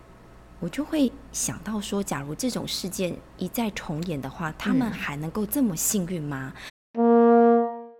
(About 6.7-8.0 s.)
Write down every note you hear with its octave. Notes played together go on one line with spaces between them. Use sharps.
A#3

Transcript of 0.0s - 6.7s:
我就会想到说，假如这种事件一再重演的话，他们还能够这么幸运吗？